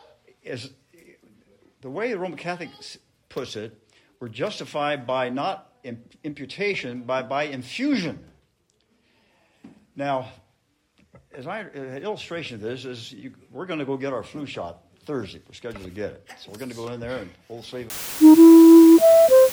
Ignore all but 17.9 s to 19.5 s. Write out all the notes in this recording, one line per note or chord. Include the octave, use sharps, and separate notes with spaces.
D#4
E4
E5
C5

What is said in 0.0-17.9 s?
is the way the Roman Catholic puts it, we're justified by not imputation, by by infusion. Now, as I uh, an illustration of this is, you, we're going to go get our flu shot Thursday. We're scheduled to get it, so we're going to go in there and hold sleeve